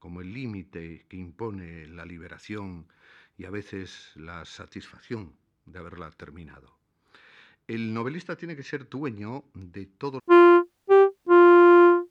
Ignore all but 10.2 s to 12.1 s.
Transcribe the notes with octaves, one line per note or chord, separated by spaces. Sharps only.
F4
G4
F4